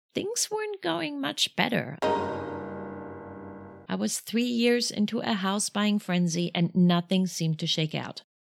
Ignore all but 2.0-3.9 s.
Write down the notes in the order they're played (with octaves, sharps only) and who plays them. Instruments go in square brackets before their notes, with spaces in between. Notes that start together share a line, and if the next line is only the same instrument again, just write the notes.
[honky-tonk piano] F#1 G2 [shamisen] G#3 C#4 D#4